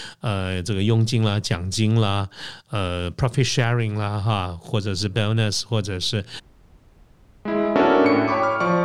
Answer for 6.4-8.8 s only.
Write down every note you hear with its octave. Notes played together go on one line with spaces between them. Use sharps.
G#3 E4
C#4 D4 E4 F#4 A4 A#4
A2 C#7
C#5 G5 B5 C#6 D6
F6
F3 D5 C#6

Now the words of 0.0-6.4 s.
呃这个佣金啦、奖金啦、呃 profit sharing 啦哈，或者是 bonus，或者是